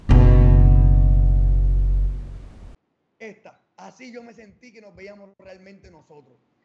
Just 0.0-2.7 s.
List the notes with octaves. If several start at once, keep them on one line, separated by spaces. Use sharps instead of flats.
F#1 B2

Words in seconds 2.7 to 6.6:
esta, así yo me sentí que nos veíamos realmente nosotros.